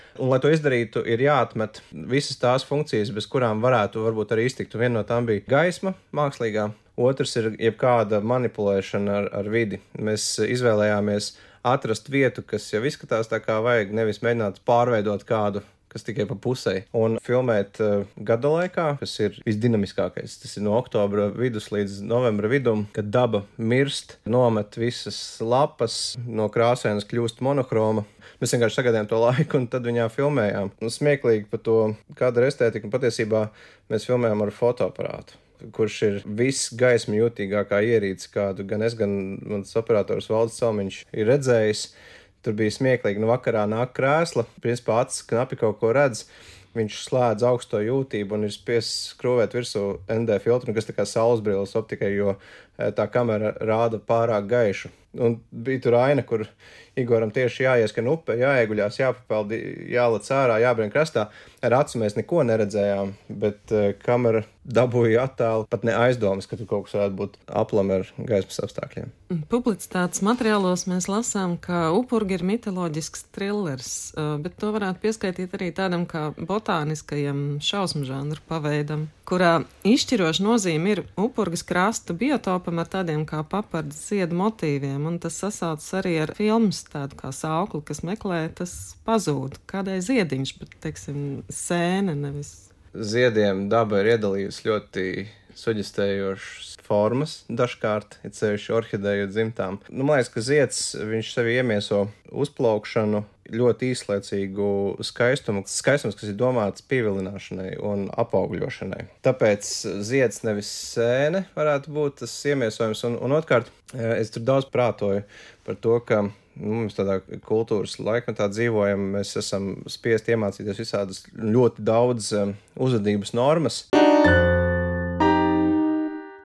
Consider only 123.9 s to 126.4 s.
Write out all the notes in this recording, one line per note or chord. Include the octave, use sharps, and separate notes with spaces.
D4 D#4 F#4
F2 F#6 A6
D#4 G4 A#5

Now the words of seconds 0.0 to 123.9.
Un, lai to izdarītu, ir jāatmet visas tās funkcijas, bez kurām varētu varbūt arī iztikt. Un viena no tām bija gaisma, mākslīgā. Otrs ir jebkāda manipulēšana ar, ar vidi. Mēs izvēlējāmies atrast vietu, kas jau izskatās tā kā vajag, nevis mēģināt pārveidot kādu kas tikai pa pusē. Un filmēt uh, gada laikā, kas ir visdinamiskākais, tas ir no oktobra vidus līdz novembra vidum, kad daba mirst, nomet visas lapas, no krāsainas kļūst monohroma. Mēs vienkārši sagaidījām to laiku, un tad viņā filmējām. Un smieklīgi par to kāda ir estētika, un patiesībā mēs filmējām ar fotoaparātu kurš ir visgaismu jūtīgākā ierīce, kādu gan es, gan mans operators Valdis Salmiņš ir redzējis. Tur bija smieklīgi, nu vakarā nāk krēsla, principā acis knapi kaut ko redz. Viņš slēdz augsto jūtību un ir spiests skrūvēt virsū ND filtru, kas tā kā saules brilles optikai, jo tā kamera rāda pārāk gaišu. Un bija tur aina, kur Igoram tieši jāieskan upē, jāieguļās, jāpapeld, jālec ārā, jābrien krastā. Ar acu mēs neko neredzējām, bet uh, kamera dabūja attēlu, pat ne aizdomas, ka tur kaut kas varētu būt aplam ar gaismas apstākļiem. Publicitātes materiālos mēs lasām, ka upurgi ir mitoloģisks trillers, uh, bet to varētu pieskaitīt arī tādam kā botāniskajam šausmu žanru paveidam, kurā izšķiroša nozīme ir upurgas krasta biotopam ar tādiem kā papardas ziedu motīviem un tas sasaucas arī ar filmas tādu kā saukli, kas meklē, tas pazūd. Kādai ziediņš, bet, teiksim, sēne nevis. Ziediem daba ir iedalījusi ļoti suģistējošas formas, dažkārt ir ceļš orhideju dzimtām. Nu, man liekas, ka zieds viņš sevi iemieso uzplaukšanu, ļoti īslaicīgu skaistumu, skaistums, kas ir domāts pievilināšanai un apaugļošanai. Tāpēc zieds nevis sēne varētu būt tas iemiesojums, un, un otrkārt, es tur daudz prātoju par to, ka mums tādā kultūras laikmetā dzīvojam, mēs esam spiest iemācīties visādas ļoti daudz um, uzvedības normas,